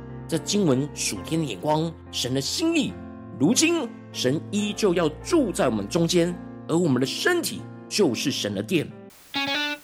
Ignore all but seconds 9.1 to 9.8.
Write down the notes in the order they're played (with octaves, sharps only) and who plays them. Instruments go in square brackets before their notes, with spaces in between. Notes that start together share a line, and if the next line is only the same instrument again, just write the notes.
[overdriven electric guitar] C#4
C#4
D4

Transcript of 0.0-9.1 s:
这经文属天的眼光，神的心意。如今，神依旧要住在我们中间，而我们的身体就是神的殿。